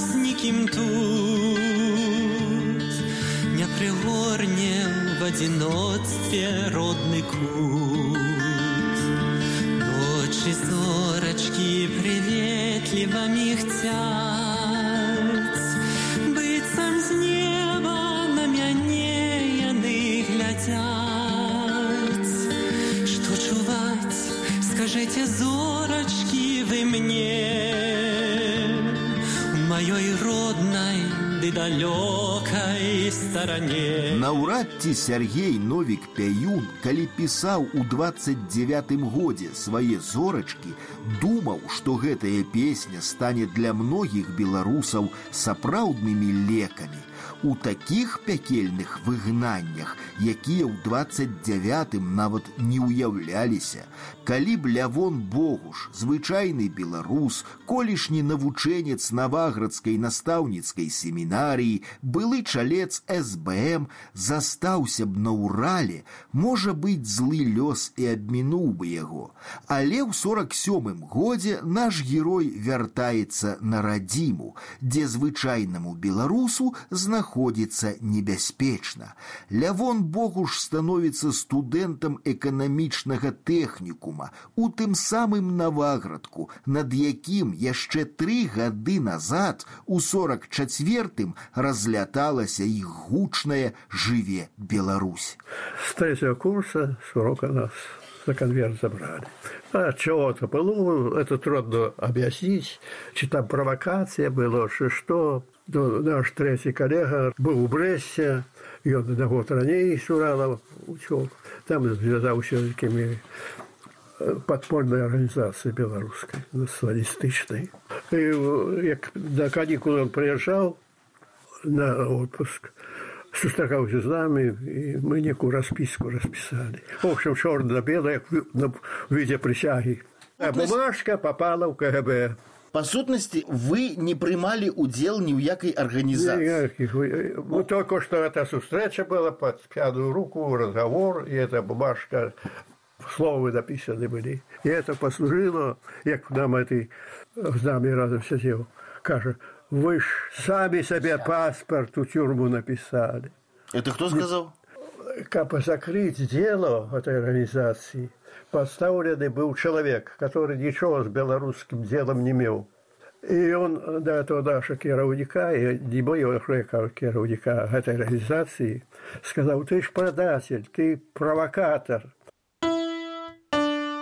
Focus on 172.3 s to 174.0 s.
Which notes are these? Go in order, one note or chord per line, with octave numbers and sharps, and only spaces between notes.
E4
D4